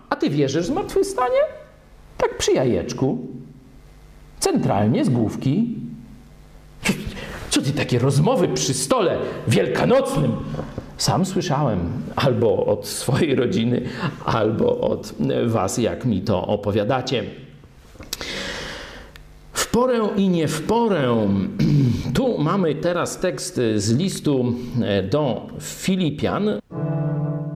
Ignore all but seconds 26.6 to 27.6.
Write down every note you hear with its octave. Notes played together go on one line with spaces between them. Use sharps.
D3 E3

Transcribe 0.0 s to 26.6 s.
a ty wierzysz w zmartwychwstanie? Tak przy jajeczku. Centralnie z główki. Co ty takie rozmowy przy stole wielkanocnym? Sam słyszałem albo od swojej rodziny, albo od was, jak mi to opowiadacie. W porę i nie w porę. Tu mamy teraz tekst z listu do Filipian